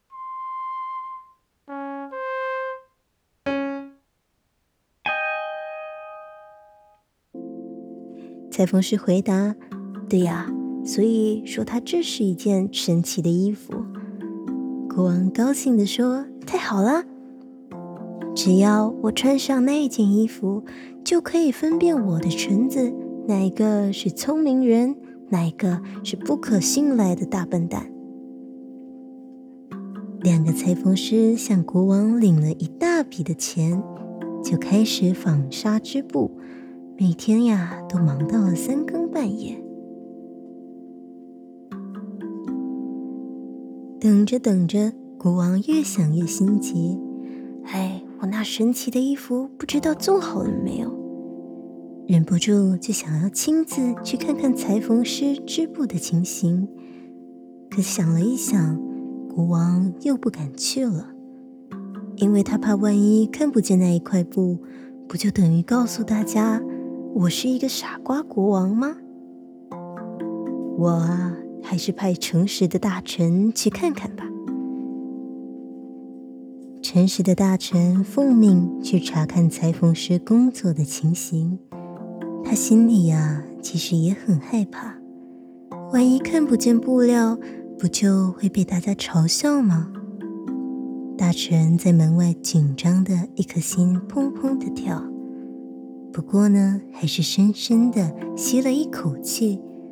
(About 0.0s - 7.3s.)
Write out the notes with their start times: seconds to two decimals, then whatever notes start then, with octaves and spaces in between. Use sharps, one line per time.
0.12 C6
1.68 C#4
2.12 C5
3.46 C#4
5.06 D#5 G5 G#5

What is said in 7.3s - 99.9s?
裁缝师回答：“对呀，所以说它这是一件神奇的衣服。”国王高兴地说：“太好了！只要我穿上那件衣服，就可以分辨我的裙子哪一个是聪明人，哪一个是不可信赖的大笨蛋。”两个裁缝师向国王领了一大笔的钱，就开始纺纱织布，每天呀都忙到了三更半夜。等着等着，国王越想越心急。哎，我那神奇的衣服不知道做好了没有？忍不住就想要亲自去看看裁缝师织布的情形。可想了一想，国王又不敢去了，因为他怕万一看不见那一块布，不就等于告诉大家我是一个傻瓜国王吗？我啊，还是派诚实的大臣去看看吧。诚实的大臣奉命去查看裁缝师工作的情形，他心里呀，其实也很害怕。万一看不见布料，不就会被大家嘲笑吗？大臣在门外紧张的一颗心砰砰的跳，不过呢，还是深深的吸了一口气。